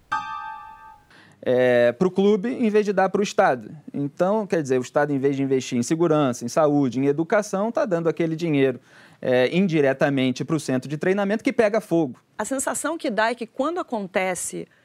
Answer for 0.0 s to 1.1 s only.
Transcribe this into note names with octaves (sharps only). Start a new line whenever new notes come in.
G#5 A5 D6 D#6 G6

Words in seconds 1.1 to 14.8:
é, o clube em vez de dar para o Estado. Então, quer dizer, o Estado, em vez de investir em segurança, em saúde, em educação, está dando aquele dinheiro é, indiretamente para o centro de treinamento que pega fogo. A sensação que dá é que quando acontece